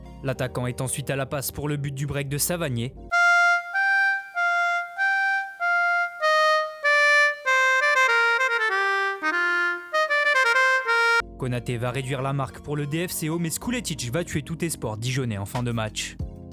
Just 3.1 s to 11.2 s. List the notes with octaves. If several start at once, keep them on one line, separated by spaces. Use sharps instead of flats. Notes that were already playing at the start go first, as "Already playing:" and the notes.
F5
G5
F5
G5
F5
D#5
D5
C5
D5
C5
A#4
C5
A#4
A4
G4
D#4
F4
D#5
D5
D5
C5
A#4
C5
A#4